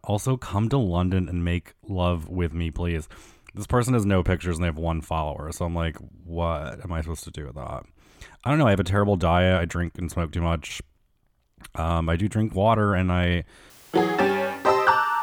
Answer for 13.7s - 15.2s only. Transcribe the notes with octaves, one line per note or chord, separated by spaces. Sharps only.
E3 F#3 G#4
G2 C#4 G4 G#5 A6 E7
G4 C5 D#5 A5 B5 E6
A5 A#5 D6 E6 F#6 G6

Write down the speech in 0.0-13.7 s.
Also, come to London and make love with me, please. This person has no pictures and they have one follower. So I'm like, what am I supposed to do with that? I don't know. I have a terrible diet. I drink and smoke too much. Um, I do drink water and I